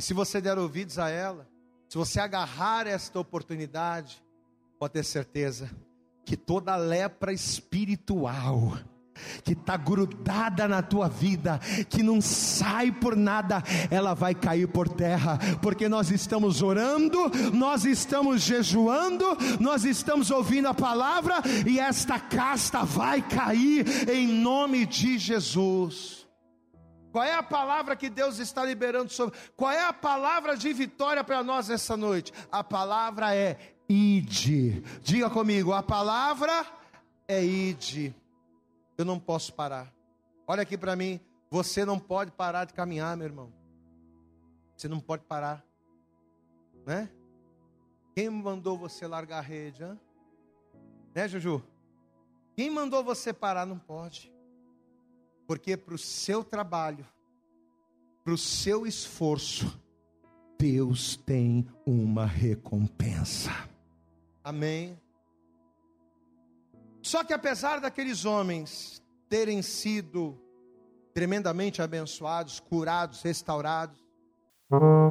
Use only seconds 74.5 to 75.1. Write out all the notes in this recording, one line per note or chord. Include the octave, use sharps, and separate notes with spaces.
C#3
D#3